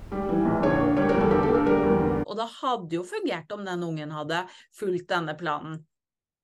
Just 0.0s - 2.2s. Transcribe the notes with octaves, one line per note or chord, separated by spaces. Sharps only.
G3
E3
A#1
D3 C#5
A#3
G3 C#5
A#4
E2
A4
D3 G4
A4
A#3
A#4
G3 A#4
E2
D3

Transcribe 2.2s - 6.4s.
Og det hadde jo fungert om den ungen hadde fulgt denne planen.